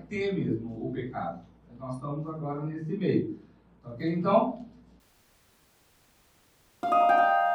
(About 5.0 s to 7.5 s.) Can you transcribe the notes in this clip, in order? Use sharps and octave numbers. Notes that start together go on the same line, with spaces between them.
F5
D#5
A#5
G5
F5